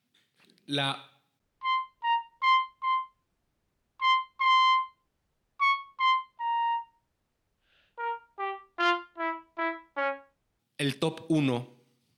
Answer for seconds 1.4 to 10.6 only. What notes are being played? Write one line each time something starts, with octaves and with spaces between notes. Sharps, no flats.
C6
A#5
C6
C6
C6
C6
C#6
C6
A#5
A#4
G4
F4
E4
E4
C#4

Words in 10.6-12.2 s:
el top 1